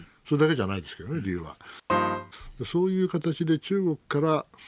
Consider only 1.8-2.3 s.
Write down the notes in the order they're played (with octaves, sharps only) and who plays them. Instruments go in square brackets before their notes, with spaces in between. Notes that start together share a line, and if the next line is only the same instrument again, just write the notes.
[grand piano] G2 F3 A#3 D#4 C5 C6